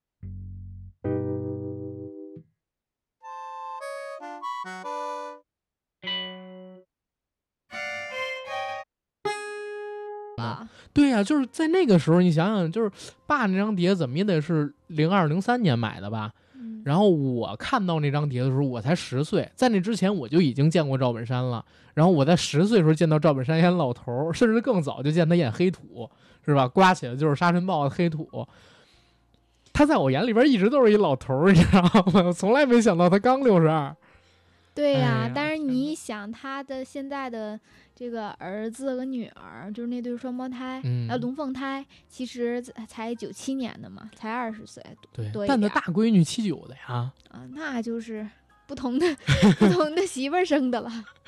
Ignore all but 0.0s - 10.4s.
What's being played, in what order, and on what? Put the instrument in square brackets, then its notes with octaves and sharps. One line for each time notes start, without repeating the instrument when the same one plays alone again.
[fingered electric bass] F#1
[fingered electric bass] G2 B2 [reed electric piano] D#4 G4 B4
[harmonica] C5 A5
C#5 D#5
D4 F4
B5 C#6
F#3 F#4
D4 B4 D5
[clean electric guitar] F#3 B5
[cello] D5 F5 [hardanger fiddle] F#5
[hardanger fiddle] C5 C6
[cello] C#5 D#5 [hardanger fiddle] G5 G#5
[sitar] G#4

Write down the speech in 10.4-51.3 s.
了。对呀、就是在那个时候，你想想，就是爸那张碟怎么也得是零二零三年买的吧？嗯，然后我看到那张碟的时候，我才十岁，在那之前我就已经见过赵本山了。然后我在十岁的时候见到赵本山演老头儿，甚至更早就见他演黑土，是吧？刮起来就是沙尘暴的黑土。他在我眼里边一直都是一老头儿，你知道吗？我从来没想到他刚六十二。对呀、哎呀但是你想他的现在的这个儿子和女儿，就是那对双胞胎，嗯呃，龙凤胎，其实才才九七年的嘛，才二十岁对但他大闺女七九的呀。啊，那就是不同的不同的媳妇儿生的了。